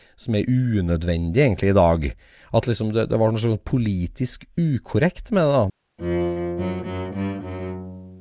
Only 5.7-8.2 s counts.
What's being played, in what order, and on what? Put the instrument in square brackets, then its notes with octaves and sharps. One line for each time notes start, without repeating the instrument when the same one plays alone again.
[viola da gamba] F2 F3
F#2 F#3
F#2 F#3
G2 G3
F#2 F#3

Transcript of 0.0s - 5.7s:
som er unødvendig egentlig i dag? At liksom det, det var noe sånn politisk ukorrekt med det, da.